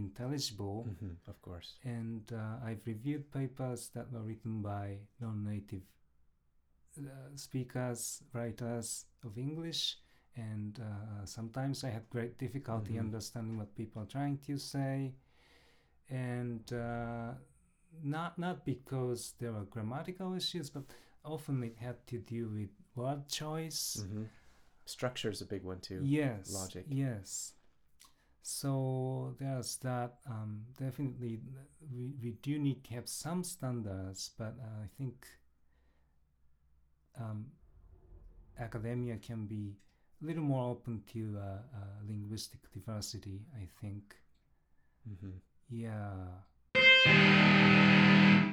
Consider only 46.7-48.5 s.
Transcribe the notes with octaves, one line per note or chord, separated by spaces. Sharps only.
C5
D#3 G3